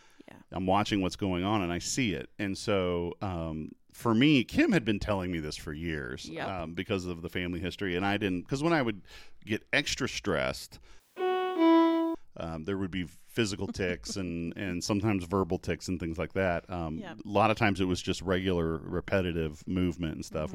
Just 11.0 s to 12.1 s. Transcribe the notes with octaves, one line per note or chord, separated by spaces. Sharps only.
F#4
E4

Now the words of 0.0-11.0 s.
Yeah. I'm watching what's going on and I see it. And so, um, for me, Kim had been telling me this for years Yep. um, because of the family history. And I didn't, because when I would get extra stressed,